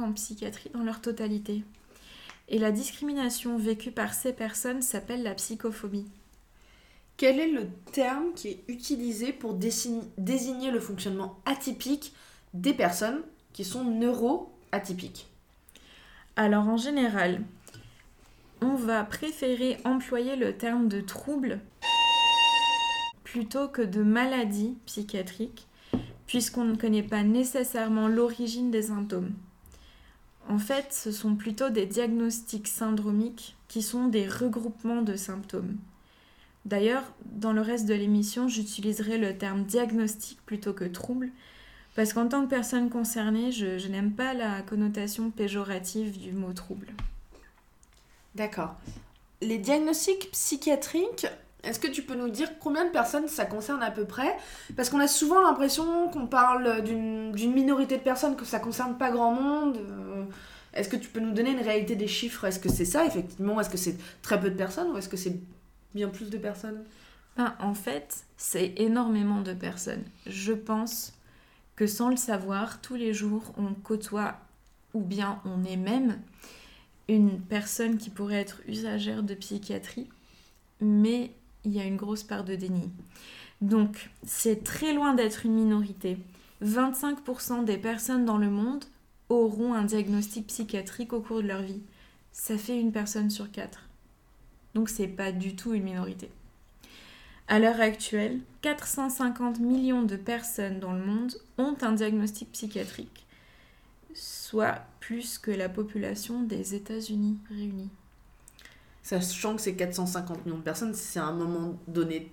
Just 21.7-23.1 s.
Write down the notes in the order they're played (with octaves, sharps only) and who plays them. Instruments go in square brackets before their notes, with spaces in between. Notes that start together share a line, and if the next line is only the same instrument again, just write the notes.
[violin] A#5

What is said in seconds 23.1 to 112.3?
plutôt que de maladie psychiatrique, puisqu'on ne connaît pas nécessairement l'origine des symptômes. En fait, ce sont plutôt des diagnostics syndromiques qui sont des regroupements de symptômes. D'ailleurs, dans le reste de l'émission, j'utiliserai le terme diagnostic plutôt que trouble, parce qu'en tant que personne concernée, je, je n'aime pas la connotation péjorative du mot trouble. D'accord. Les diagnostics psychiatriques, est-ce que tu peux nous dire combien de personnes ça concerne à peu près? Parce qu'on a souvent l'impression qu'on parle d'une minorité de personnes, que ça concerne pas grand monde. Euh, est-ce que tu peux nous donner une réalité des chiffres? Est-ce que c'est ça, effectivement? Est-ce que c'est très peu de personnes ou est-ce que c'est bien plus de personnes? Ben, En fait, c'est énormément de personnes. Je pense que sans le savoir, tous les jours, on côtoie ou bien on est même une personne qui pourrait être usagère de psychiatrie, mais il y a une grosse part de déni. Donc, c'est très loin d'être une minorité. 25% des personnes dans le monde auront un diagnostic psychiatrique au cours de leur vie. Ça fait une personne sur quatre. Donc, c'est pas du tout une minorité. À l'heure actuelle, 450 millions de personnes dans le monde ont un diagnostic psychiatrique soit plus que la population des États-Unis réunis. Sachant que c'est 450 millions de personnes, c'est à un moment donné